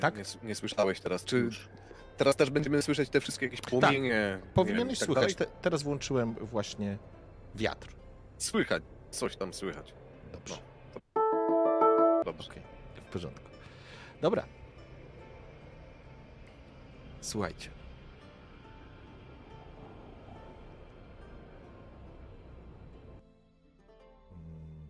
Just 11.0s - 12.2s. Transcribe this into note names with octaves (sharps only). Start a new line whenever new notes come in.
A4
E4
E4
D5
A4
E4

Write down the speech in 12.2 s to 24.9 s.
dobrze. okej, w porządku. Dobra. Słuchajcie. Mm,